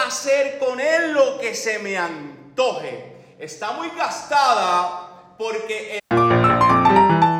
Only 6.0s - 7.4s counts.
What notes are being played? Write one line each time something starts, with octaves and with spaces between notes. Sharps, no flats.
A#2
D6
A#1
E6
A#1
C6
F2 D6
G3 A5
A#5
E3
A5